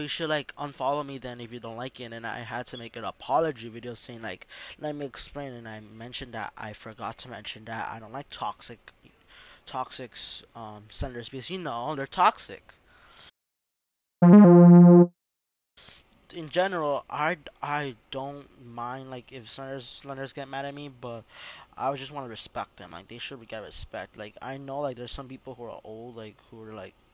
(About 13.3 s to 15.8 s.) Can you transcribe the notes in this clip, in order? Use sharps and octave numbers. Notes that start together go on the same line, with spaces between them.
F3
G#3
F3